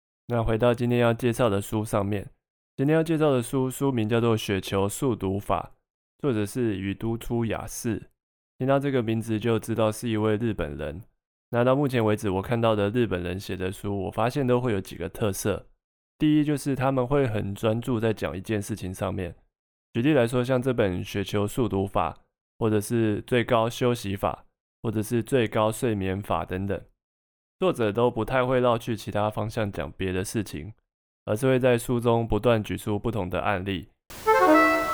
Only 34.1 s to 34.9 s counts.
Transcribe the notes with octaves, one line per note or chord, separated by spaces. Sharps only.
A4
C5
F#4
D#4
E5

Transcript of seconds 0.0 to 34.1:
那回到今天要介绍的书上面。今天要介绍的书，书名叫做《雪球速读法》，作者是宇都出雅士。听到这个名字就知道是一位日本人。那到目前为止，我看到的日本人写的书，我发现都会有几个特色。第一就是他们会很专注在讲一件事情上面。举例来说，像这本《雪球速读法》，或者是最高休息法，或者是最高睡眠法等等，作者都不太会绕去其他方向讲别的事情。而是会在书中不断举出不同的案例，